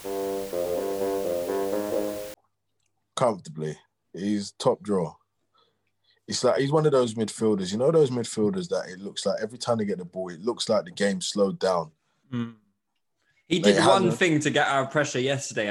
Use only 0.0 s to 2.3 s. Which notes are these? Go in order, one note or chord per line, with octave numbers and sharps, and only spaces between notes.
G2
F2
F2
G2
G2
F2
G2
G#2
A#2
G#2